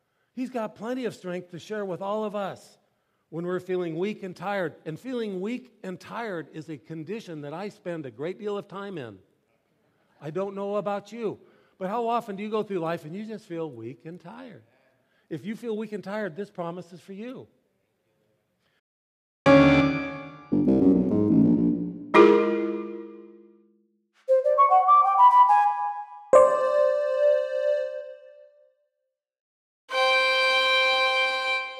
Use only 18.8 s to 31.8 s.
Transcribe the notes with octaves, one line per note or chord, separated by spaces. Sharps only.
D#2 D3 C#4 D6
G1
C2
F#2
B1
G#2
A1
A#1
A#1
G#3 E4 F4 G#4 A#4
C5
D5
C#6
F#5
D6
G5
B5
B5
G#5
C5 D5
C5 G5